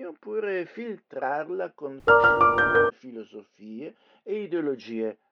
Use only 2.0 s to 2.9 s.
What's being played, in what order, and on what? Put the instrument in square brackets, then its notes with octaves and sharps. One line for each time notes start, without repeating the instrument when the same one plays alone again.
[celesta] A#4 D5 A#5 D6 [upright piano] F6
[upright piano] F6
D6
G6
[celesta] A#4 [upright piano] G6